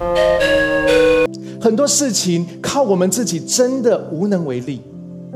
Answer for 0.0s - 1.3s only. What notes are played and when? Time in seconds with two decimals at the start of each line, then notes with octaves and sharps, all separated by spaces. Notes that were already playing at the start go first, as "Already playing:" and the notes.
Already playing: F3
0.16 D#5
0.39 D#3 C#5
0.87 B4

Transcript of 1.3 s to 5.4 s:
很多事情靠我们自己真的无能为力。